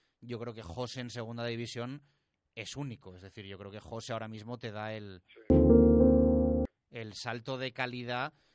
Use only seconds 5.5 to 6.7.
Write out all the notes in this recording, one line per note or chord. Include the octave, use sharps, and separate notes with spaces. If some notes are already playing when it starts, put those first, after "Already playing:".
Already playing: D#2 D3 F3 C4
A#3
C4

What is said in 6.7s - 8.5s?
el salto de calidad